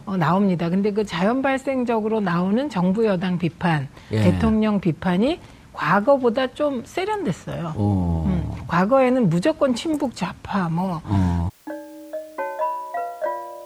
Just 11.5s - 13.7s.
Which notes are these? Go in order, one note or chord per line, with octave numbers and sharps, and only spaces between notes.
D#4 D5
D#5
F#4 C#5 A5
D#5 B5
B4 F5
F4 D5 D#5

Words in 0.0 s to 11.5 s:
어, 나옵니다. 근데 그 자연 발생적으로 나오는 정부 여당 비판, 예. 대통령 비판이 과거보다 좀 세련됐어요. 어. 음, 과거에는 무조건 친북 좌파 뭐 어.